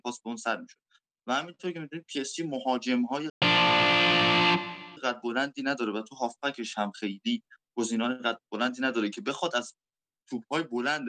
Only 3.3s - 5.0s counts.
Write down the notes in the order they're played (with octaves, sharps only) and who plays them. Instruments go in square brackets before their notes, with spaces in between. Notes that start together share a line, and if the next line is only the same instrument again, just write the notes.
[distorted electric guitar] F3 D4